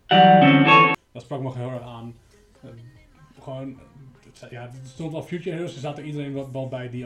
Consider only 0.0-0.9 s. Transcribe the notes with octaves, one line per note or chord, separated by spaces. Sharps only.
E3 F#3 G3 F#5
D3 F3 C4 C#4
E3 A4 C#5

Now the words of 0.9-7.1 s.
dat sprak me heel erg aan. Gewoon, het ja, er stond al Future Heroes, er zat er iedereen wel, wel bij die